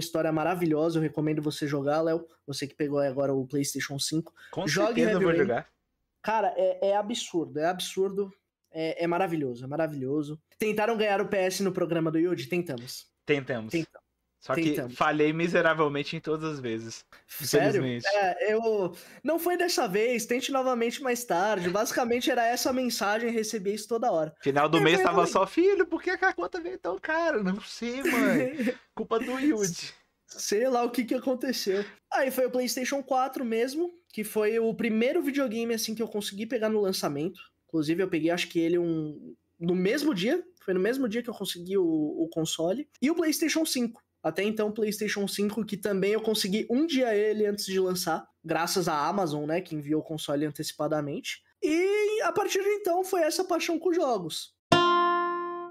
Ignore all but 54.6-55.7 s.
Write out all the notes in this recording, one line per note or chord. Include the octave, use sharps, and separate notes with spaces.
F4